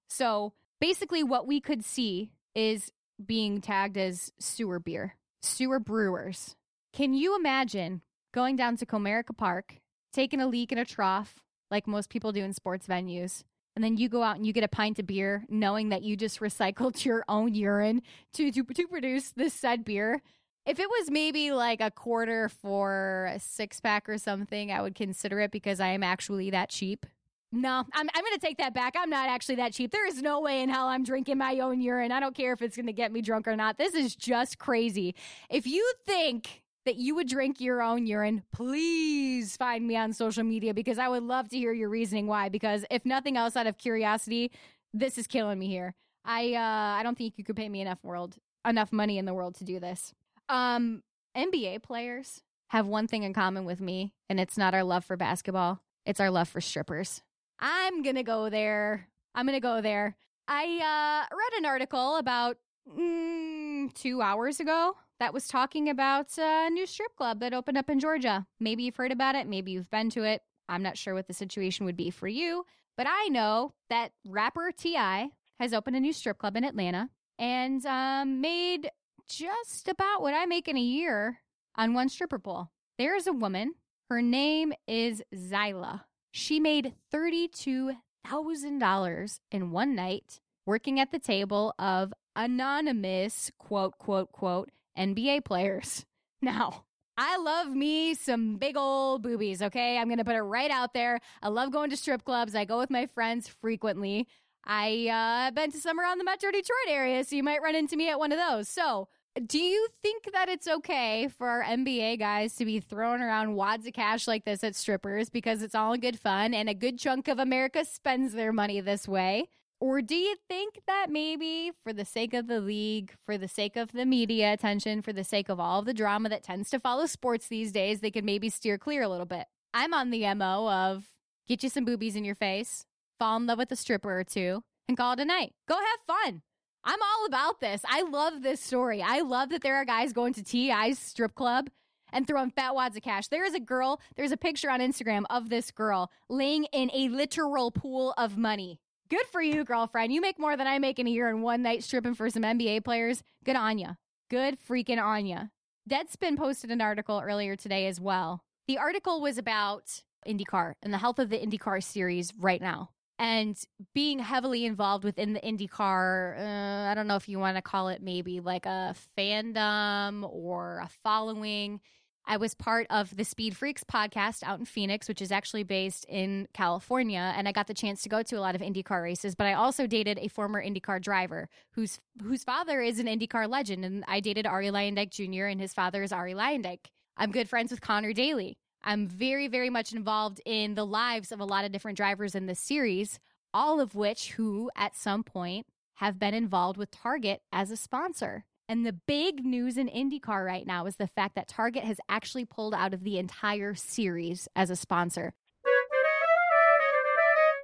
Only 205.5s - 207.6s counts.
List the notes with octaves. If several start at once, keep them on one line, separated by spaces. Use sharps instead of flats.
B4 C#5
C5 D5
C#5 D#5
E5
F5
D5 E5
C#5 D#5
C5 D5
C5 D5
D5 E5
C#5 D#5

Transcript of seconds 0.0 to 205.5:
So basically, what we could see is being tagged as sewer beer, sewer brewers. Can you imagine going down to Comerica Park, taking a leak in a trough, like most people do in sports venues, and then you go out and you get a pint of beer, knowing that you just recycled your own urine to, to, to produce this said beer? If it was maybe like a quarter for a six pack or something, I would consider it because I am actually that cheap. No, I'm, I'm going to take that back. I'm not actually that cheap. There is no way in hell I'm drinking my own urine. I don't care if it's going to get me drunk or not. This is just crazy. If you think that you would drink your own urine, please find me on social media because I would love to hear your reasoning why. Because if nothing else, out of curiosity, this is killing me here. I uh, I don't think you could pay me enough world enough money in the world to do this. Um, NBA players have one thing in common with me, and it's not our love for basketball; it's our love for strippers. I'm gonna go there. I'm gonna go there. I uh, read an article about mm, two hours ago that was talking about a new strip club that opened up in Georgia. Maybe you've heard about it. Maybe you've been to it. I'm not sure what the situation would be for you, but I know that rapper T.I. has opened a new strip club in Atlanta and um, made just about what I make in a year on one stripper pole. There is a woman. Her name is Zyla. She made $32,000 in one night working at the table of anonymous, quote, quote, quote, NBA players. Now, I love me some big old boobies, okay? I'm to put it right out there. I love going to strip clubs. I go with my friends frequently. I uh been to some around the Metro Detroit area, so you might run into me at one of those. So, do you think that it's okay for our NBA guys to be throwing around wads of cash like this at strippers because it's all in good fun and a good chunk of America spends their money this way? Or do you think that maybe for the sake of the league, for the sake of the media attention, for the sake of all of the drama that tends to follow sports these days, they could maybe steer clear a little bit? I'm on the MO of get you some boobies in your face, fall in love with a stripper or two, and call it a night. Go have fun. I'm all about this. I love this story. I love that there are guys going to T.I.'s strip club and throwing fat wads of cash. There is a girl, there's a picture on Instagram of this girl laying in a literal pool of money Good for you, girlfriend. You make more than I make in a year in one night stripping for some NBA players. Good on. Good freaking on ya. Deadspin posted an article earlier today as well. The article was about IndyCar and the health of the IndyCar series right now. And being heavily involved within the IndyCar, uh, I don't know if you want to call it maybe like a fandom or a following. I was part of the Speed Freaks podcast out in Phoenix, which is actually based in California, and I got the chance to go to a lot of IndyCar races. But I also dated a former IndyCar driver whose whose father is an IndyCar legend, and I dated Arie Luyendyk Jr. and his father is Arie Luyendyk. I'm good friends with Connor Daly. I'm very, very much involved in the lives of a lot of different drivers in this series, all of which who at some point have been involved with Target as a sponsor. And the big news in IndyCar right now is the fact that Target has actually pulled out of the entire series as a sponsor.